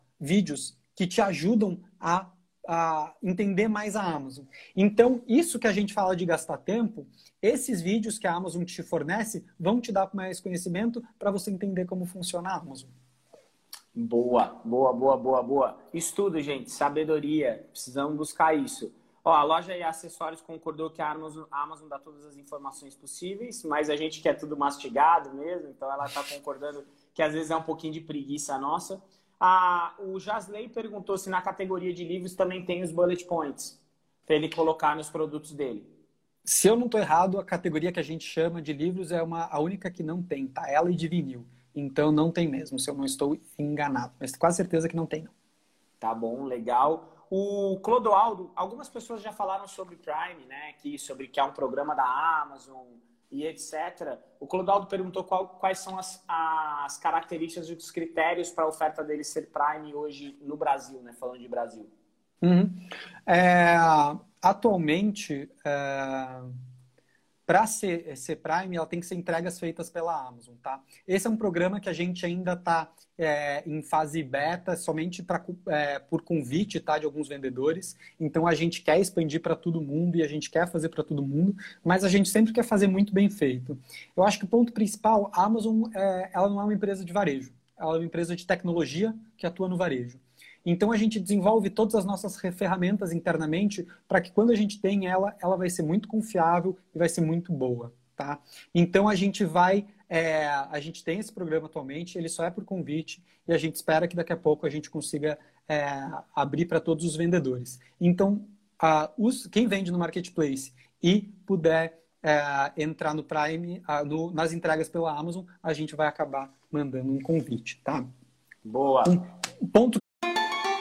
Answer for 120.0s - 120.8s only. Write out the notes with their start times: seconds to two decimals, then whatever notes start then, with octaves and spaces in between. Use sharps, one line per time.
120.23 F4
120.36 A5
120.52 C#6
120.64 G4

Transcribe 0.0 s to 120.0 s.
vídeos que te ajudam a, a entender mais a Amazon. Então, isso que a gente fala de gastar tempo, esses vídeos que a Amazon te fornece vão te dar mais conhecimento para você entender como funciona a Amazon. Boa, boa, boa, boa, boa. Estudo, gente, sabedoria. Precisamos buscar isso. Ó, a loja e acessórios concordou que a Amazon, a Amazon dá todas as informações possíveis, mas a gente quer tudo mastigado mesmo, então ela está concordando que às vezes é um pouquinho de preguiça nossa. Ah, o Jasley perguntou se na categoria de livros também tem os bullet points, para ele colocar nos produtos dele. Se eu não estou errado, a categoria que a gente chama de livros é uma, a única que não tem, tá? Ela e de vinil. Então não tem mesmo, se eu não estou enganado. Mas quase certeza que não tem, não. Tá bom, legal. O Clodoaldo, algumas pessoas já falaram sobre Prime, né? Que, sobre que é um programa da Amazon, e etc. O Clodoaldo perguntou qual, quais são as, as características e os critérios para a oferta dele ser Prime hoje no Brasil, né? Falando de Brasil. Uhum. É, atualmente, é para ser, ser Prime, ela tem que ser entregas feitas pela Amazon, tá? Esse é um programa que a gente ainda está é, em fase beta, somente pra, é, por convite, tá? De alguns vendedores. Então a gente quer expandir para todo mundo e a gente quer fazer para todo mundo, mas a gente sempre quer fazer muito bem feito. Eu acho que o ponto principal, a Amazon, é, ela não é uma empresa de varejo. Ela é uma empresa de tecnologia que atua no varejo. Então a gente desenvolve todas as nossas ferramentas internamente para que quando a gente tem ela, ela vai ser muito confiável e vai ser muito boa. Tá? Então a gente vai é, a gente tem esse programa atualmente, ele só é por convite e a gente espera que daqui a pouco a gente consiga é, abrir para todos os vendedores. Então, a, os, quem vende no marketplace e puder é, entrar no Prime, a, no, nas entregas pela Amazon, a gente vai acabar mandando um convite, tá? Boa. Um ponto